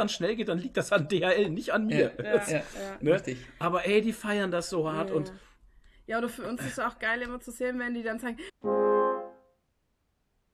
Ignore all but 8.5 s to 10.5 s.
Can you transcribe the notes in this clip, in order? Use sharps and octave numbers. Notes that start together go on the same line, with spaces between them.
G3 G#3 C4 F4 G#4 C5